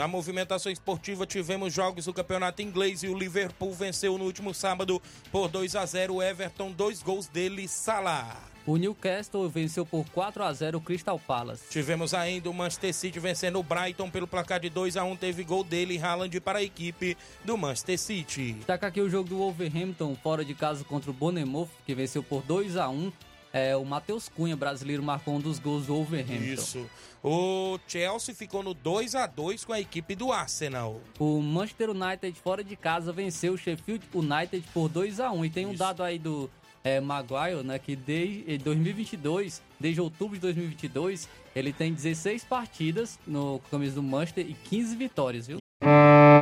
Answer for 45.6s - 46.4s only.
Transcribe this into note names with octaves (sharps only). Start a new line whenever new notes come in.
D3